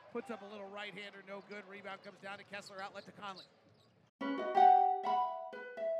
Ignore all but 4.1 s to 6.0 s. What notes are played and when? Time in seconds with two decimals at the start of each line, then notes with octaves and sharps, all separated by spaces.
4.21 C#4 B4
4.38 F#4 D#5
4.55 G4 F#5
5.03 E5 F#5 B5
5.53 B4
5.77 E5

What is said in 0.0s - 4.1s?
puts up a little right-hander, no good. Rebound comes down to Kessler, outlet to Conley.